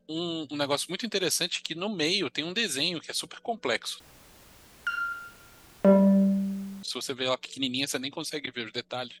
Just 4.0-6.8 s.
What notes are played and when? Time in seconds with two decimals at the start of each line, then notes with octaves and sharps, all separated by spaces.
4.87 F6
5.85 G3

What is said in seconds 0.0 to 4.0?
um, um negócio muito interessante que no meio tem um desenho que é super complexo.